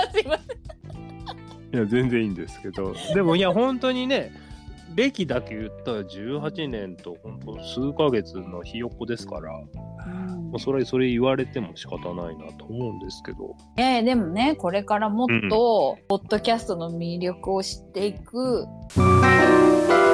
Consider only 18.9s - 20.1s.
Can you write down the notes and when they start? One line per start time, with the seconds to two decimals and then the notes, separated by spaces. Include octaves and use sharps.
18.96 F#2 B2 F#3 D6
19.22 F#3 B3 G5 C6 E6 A#6
19.38 D#4 F4 F#4 D5
19.89 F4 G4 B4 E5 F5